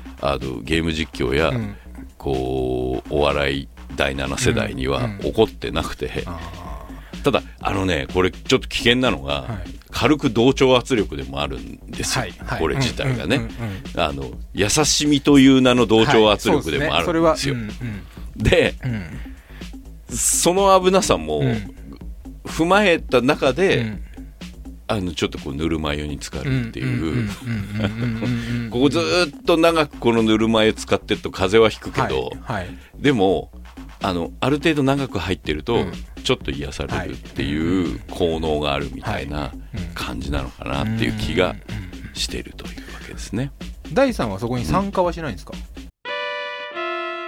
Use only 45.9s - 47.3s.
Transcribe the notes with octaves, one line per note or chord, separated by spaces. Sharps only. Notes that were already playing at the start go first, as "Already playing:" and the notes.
B4 D5
F4 E5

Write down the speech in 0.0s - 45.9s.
あのゲーム実況や、うん。こうお笑い第7世代にはうん。起こってなくて、あただあのねこれちょっと危険なのが、はい。軽く同調圧力でもあるんですよ、これ自体がね、うん。うん。うん。あの優しみという名の同調圧力でもあるんですよ、でねその危なさもうん踏まえた中で、うん。あのちょっとこうぬるま湯に浸かるっていう、うここずーっと長くこのぬるま湯使ってると風邪はひくけど、はいはい。でもあのある程度長く入ってると、うん。ちょっと癒されるっていう効能があるみたいな感じなのかなっていう気がしてるというわけですね。第3はそこに参加はしないんですか、